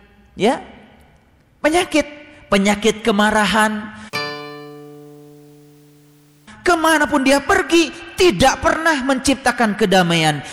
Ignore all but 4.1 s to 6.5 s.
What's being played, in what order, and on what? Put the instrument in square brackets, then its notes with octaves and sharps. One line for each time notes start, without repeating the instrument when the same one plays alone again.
[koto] D3 D5